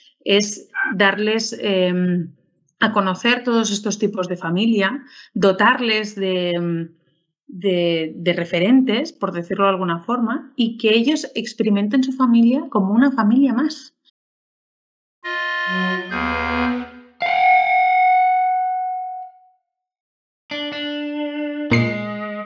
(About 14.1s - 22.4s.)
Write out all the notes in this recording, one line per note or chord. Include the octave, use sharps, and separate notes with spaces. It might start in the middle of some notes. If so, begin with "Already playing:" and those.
F4 D#5
F#3
D#2 B3 G#4 G6
F5 F#5
D4
D4
A#2 G#3 C7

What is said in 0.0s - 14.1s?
es darles em, a conocer todos estos tipos de familia, dotarles de, de, referentes, por decirlo de alguna forma, y que ellos experimenten su familia como una familia más,